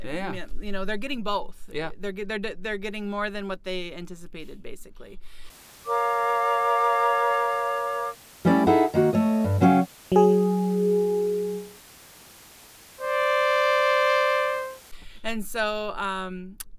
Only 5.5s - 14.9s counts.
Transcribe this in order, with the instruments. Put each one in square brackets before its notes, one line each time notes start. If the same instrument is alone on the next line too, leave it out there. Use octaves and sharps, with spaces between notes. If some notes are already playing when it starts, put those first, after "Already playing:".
[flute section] A#4 C#5 F5 D6
[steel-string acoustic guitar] G3 A3 C#4 E4 D5 G5
D#4 E4 G#4 A4 E5 F#5
D#3 A#3 F#4
A3 C#5 D#5
G2
C#3 F#3 C#4 C#5 F5 G5
[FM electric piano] F#3 G#4
[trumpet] C5 [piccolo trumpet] D5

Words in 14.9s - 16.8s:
And so, um,